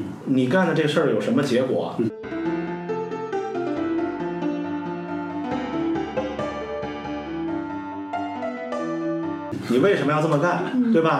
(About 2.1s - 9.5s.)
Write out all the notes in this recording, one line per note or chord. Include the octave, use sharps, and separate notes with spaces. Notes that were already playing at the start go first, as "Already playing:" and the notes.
Already playing: A3
C2
E4
F3
F3
C3 A4
C3 A4
A3 G4
C3 F4
D4
G1 E4
G2 F4
F3
F3 D4
G2
F3
G2
G2
B3
D2 C4
D3 E4
D2 G4
D2 C5
D2 D5
A3
D2
D2
E3
G2
G2
G2
G2 F5
B3
E5
B3
D5
E3
E3
G2